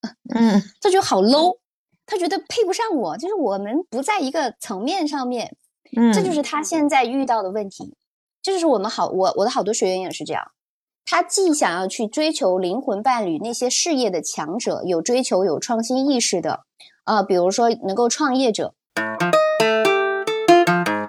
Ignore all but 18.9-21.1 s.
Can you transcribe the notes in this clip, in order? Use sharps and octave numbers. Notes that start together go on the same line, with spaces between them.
A2
F3
D#5
A3
G4
A4
F4
F3
G#2